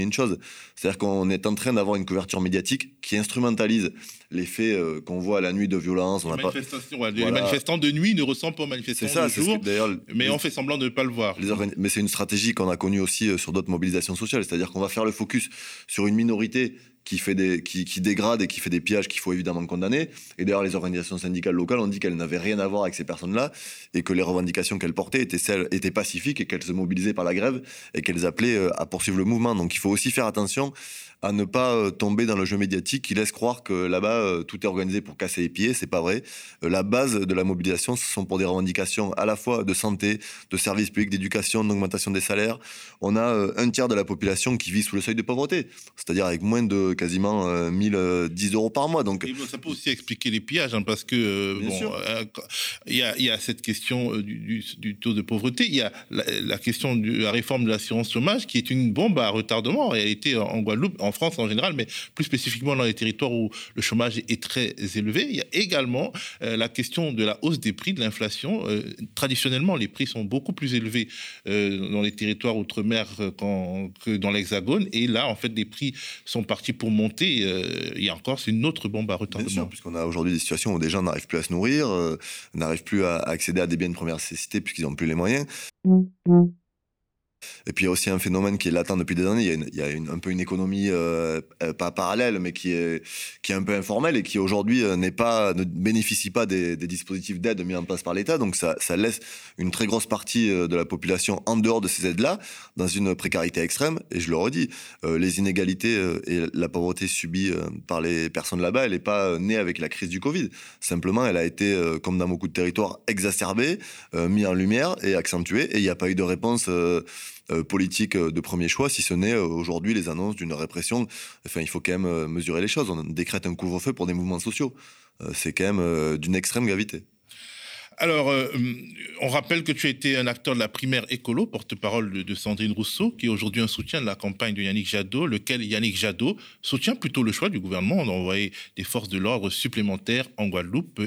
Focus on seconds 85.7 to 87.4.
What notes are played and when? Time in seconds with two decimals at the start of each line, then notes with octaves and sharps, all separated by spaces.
85.85 F#3
86.28 F3